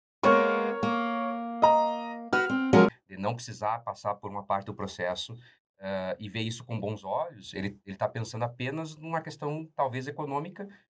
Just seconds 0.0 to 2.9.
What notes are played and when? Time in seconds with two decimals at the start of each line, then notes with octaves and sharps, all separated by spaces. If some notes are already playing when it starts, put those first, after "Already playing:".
0.23 G#3 A#3 B3 A#4 C#5 C#6
0.83 A#3
1.62 D#5 A#5
2.33 F#4 B4 F6
2.50 C4
2.73 F3 F#3 G#3 C#4 A#4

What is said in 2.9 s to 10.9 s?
de, não precisar passar por uma parte do processo uh, e ver isso com bons olhos, ele está pensando apenas numa questão talvez econômica